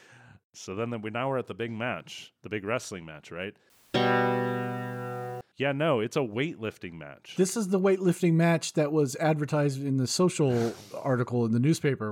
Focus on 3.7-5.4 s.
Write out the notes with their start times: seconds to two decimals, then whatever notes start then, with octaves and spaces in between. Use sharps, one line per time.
3.94 B2 G3 G5 C#6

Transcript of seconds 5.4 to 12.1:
Yeah, no, it's a weightlifting match. This is the weightlifting match that was advertised in the social article in the newspaper,